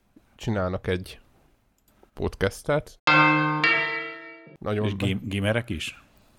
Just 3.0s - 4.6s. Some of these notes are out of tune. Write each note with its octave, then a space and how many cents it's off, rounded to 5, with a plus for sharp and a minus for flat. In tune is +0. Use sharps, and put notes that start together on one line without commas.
D#3 -40 C5 +0
E4 +0 A#4 -35